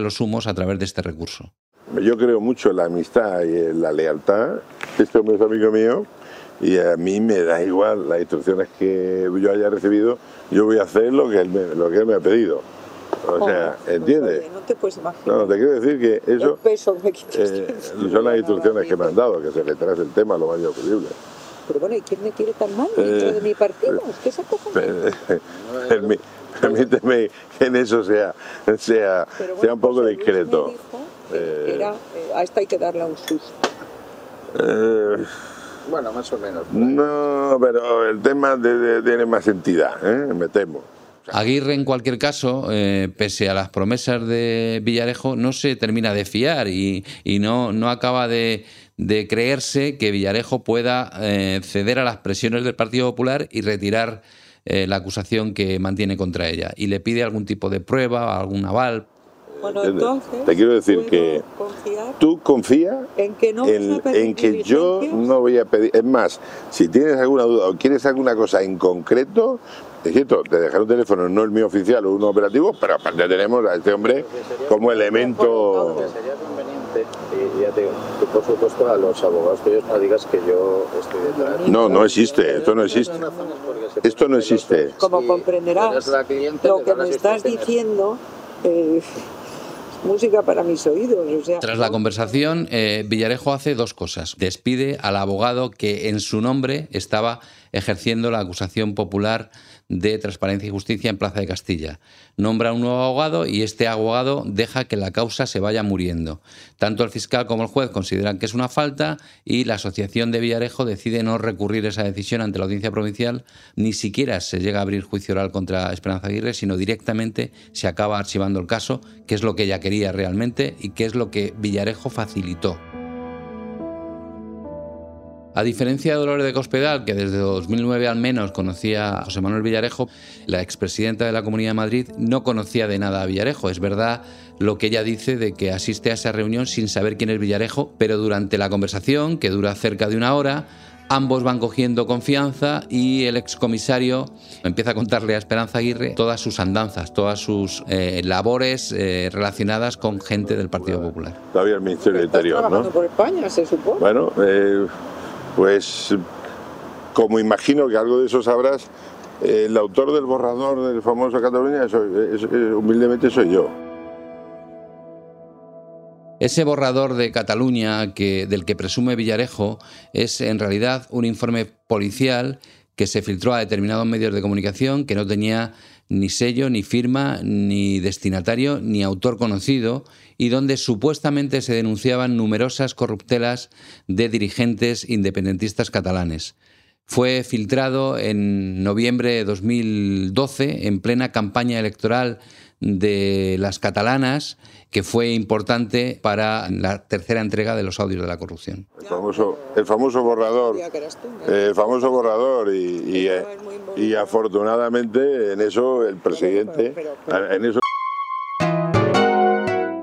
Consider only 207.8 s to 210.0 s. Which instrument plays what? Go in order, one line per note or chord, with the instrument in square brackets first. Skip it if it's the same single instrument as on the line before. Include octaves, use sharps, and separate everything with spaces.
[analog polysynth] C6 C#6
[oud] E3 E4 F4 [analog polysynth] D#5
[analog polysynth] A2 D5 [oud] C3 F#3 G#4
[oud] G#3 C4 [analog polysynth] F#4 A#4 F#5
[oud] E4